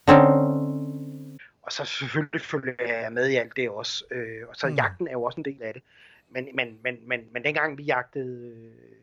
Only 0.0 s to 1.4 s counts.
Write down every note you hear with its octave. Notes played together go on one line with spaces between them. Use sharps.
D3 C4 C#4 D#4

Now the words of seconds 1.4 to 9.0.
og så selvfølgelig følger jeg med i alt det også, øh, og så mm. jagten er jo også en del af det, men, men, men, men, men dengang vi jagtede øh,